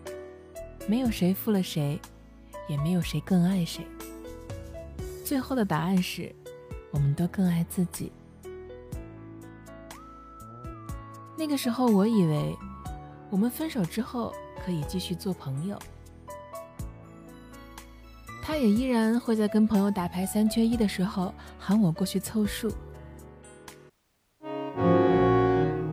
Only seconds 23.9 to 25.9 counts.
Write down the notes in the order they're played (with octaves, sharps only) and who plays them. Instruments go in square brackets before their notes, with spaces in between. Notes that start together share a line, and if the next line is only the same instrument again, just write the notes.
[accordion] C#3 D#4
[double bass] G#2 F3 [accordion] A#3 C#4 F#4
[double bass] A#1
D#3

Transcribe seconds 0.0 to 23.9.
没有谁负了谁，也没有谁更爱谁。最后的答案是，我们都更爱自己。那个时候我以为，我们分手之后可以继续做朋友。他也依然会在跟朋友打牌三缺一的时候喊我过去凑数。